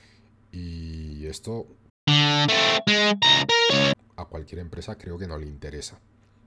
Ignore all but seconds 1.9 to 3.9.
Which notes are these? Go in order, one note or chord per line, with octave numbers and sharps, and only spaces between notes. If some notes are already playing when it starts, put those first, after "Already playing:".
D3
A3 C4
G#3
C#2 A#5
A#4
C#2 C#5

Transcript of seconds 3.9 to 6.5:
a cualquier empresa creo que no le interesa.